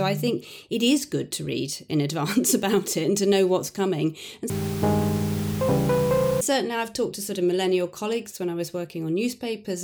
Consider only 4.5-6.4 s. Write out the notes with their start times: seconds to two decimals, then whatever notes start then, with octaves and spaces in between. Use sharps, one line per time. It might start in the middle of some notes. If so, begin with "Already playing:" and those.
Already playing: G2 D#3 G#3 G4
4.82 G2 D#3 G#3
5.61 C5
5.68 D2 C#3 E3 G3 B4
5.89 B4
6.11 C5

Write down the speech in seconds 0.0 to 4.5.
I think it is good to read in advance about it and to know what's coming. And